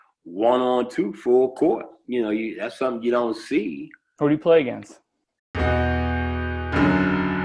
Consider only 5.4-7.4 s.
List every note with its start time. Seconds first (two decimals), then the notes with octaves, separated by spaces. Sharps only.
5.55 E2 B2 B3 F#4
6.72 F#1 F#2 D3 F#3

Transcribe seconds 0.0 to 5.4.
one on two full court. You know, you, that's something you don't see. Who did he play against?